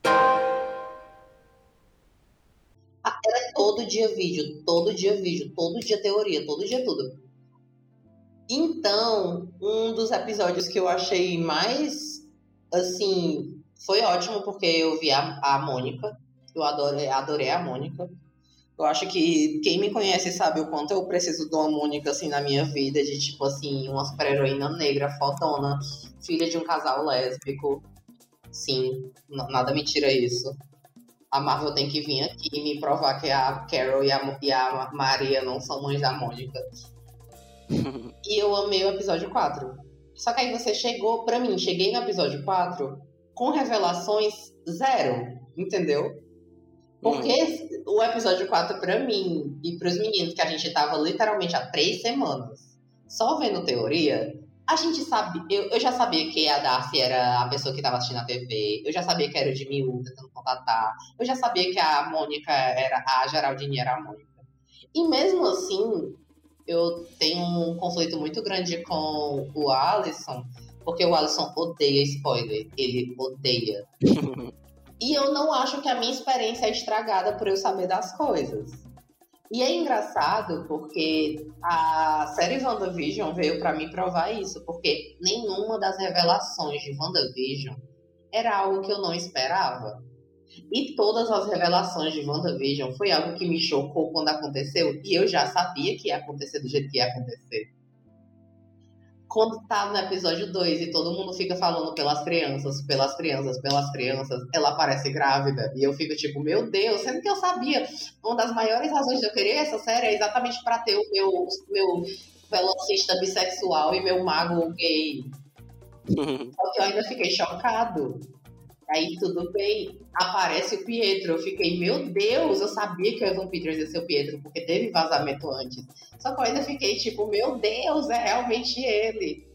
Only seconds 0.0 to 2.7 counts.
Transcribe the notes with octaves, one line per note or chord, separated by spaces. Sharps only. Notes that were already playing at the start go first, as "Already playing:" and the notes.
A#4 C5 D#5 G5 C6